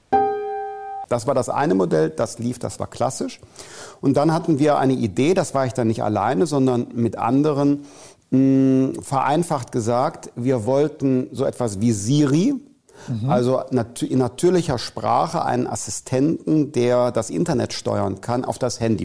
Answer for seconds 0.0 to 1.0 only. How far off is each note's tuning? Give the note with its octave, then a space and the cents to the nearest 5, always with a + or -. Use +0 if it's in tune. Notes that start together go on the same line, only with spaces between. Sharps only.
G#4 +0 G5 +0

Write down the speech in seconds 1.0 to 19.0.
Das war das eine Modell, das lief, das war klassisch. Und dann hatten wir eine Idee, das war ich dann nicht alleine, sondern mit anderen, mh, vereinfacht gesagt, wir wollten so etwas wie Siri, Mhm. Also nat in natürlicher Sprache einen Assistenten, der das Internet steuern kann, auf das Handy